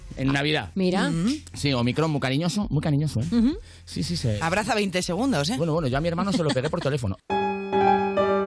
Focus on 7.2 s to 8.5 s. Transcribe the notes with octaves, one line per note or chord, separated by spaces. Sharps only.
G3 G#5
G3 G#5
G5
G#5
G3 D5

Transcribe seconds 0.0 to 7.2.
en Navidad. Mira. Sí, Omicron muy cariñoso, muy cariñoso, ¿eh? Sí, sí, se... Abraza 20 segundos, ¿eh? Bueno, bueno, yo a mi hermano se lo pegué por teléfono.